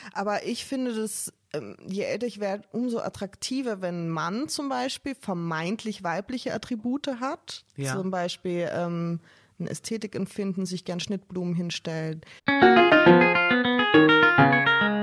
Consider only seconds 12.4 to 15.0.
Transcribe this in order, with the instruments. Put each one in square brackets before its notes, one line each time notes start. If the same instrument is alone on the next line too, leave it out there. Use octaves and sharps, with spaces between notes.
[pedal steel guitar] C#4
[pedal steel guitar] A#3 [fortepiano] F#4
[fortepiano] F4 [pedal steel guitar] G#4
[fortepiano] D#4 [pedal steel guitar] F4
[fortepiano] F3 [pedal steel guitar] B3
[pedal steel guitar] G#4
F4
B3
B3
G#4
[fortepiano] D#3 [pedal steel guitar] C#5
[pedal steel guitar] A#4
F4
[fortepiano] C#3 [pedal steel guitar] B3
[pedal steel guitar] C#5
A#4
G#3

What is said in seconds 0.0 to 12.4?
aber ich finde das, ähm, je älter ich werde, umso attraktiver, wenn ein Mann zum Beispiel vermeintlich weibliche Attribute hat, Ja. zum Beispiel ähm, ein Ästhetikempfinden, sich gern Schnittblumen hinstellen,